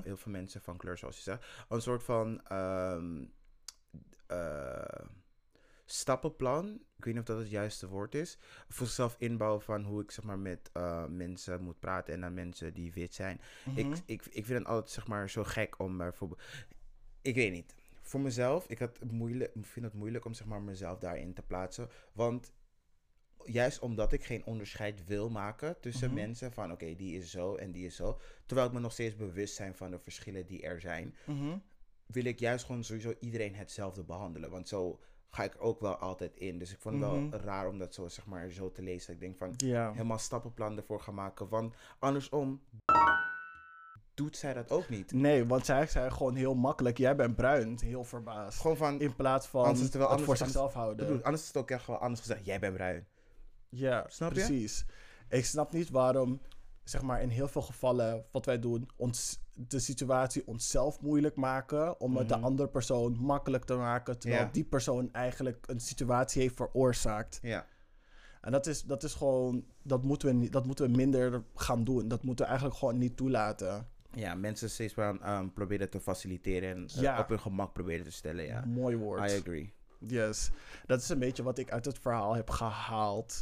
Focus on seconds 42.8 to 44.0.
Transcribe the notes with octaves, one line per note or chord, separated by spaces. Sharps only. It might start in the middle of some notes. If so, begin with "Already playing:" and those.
E6
A#5
C#6
F#6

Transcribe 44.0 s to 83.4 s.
doet zij dat ook niet. Nee, want zij zei gewoon heel makkelijk, jij bent bruin, heel verbaasd. Gewoon van, In plaats van Anders het wel het anders- voor zichzelf houden. bedoel, anders is het ook echt wel anders gezegd. Jij bent bruin. Ja, Snap je? precies. Ik snap niet waarom, zeg maar, in heel veel gevallen wat wij doen, ons de situatie onszelf moeilijk maken om het de Mhm. andere persoon makkelijk te maken, terwijl Ja. die persoon eigenlijk een situatie heeft veroorzaakt. Ja. En dat is, dat is gewoon, dat moeten, we niet, dat moeten we minder gaan doen. Dat moeten we eigenlijk gewoon niet toelaten. Ja, mensen steeds maar ehm, proberen te faciliteren en eh, Ja. op hun gemak proberen te stellen. Ja, Mooi woord. I agree. Yes. Dat is een beetje wat ik uit het verhaal heb gehaald.